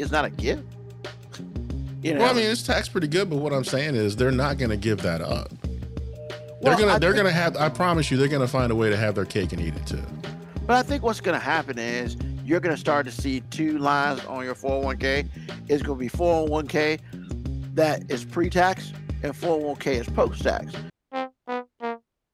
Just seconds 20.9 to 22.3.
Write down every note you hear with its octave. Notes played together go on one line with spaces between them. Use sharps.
C4
B3
A#3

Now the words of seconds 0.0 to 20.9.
It's not a gift. You know, Well, I mean, it's taxed pretty good, but what I'm saying is they're not gonna give that up. Well, they're gonna I they're think- gonna have I promise you they're gonna find a way to have their cake and eat it too. But I think what's going to happen is you're going to start to see two lines on your 401k. It's going to be 401k that is pre-tax and 401k is post-tax.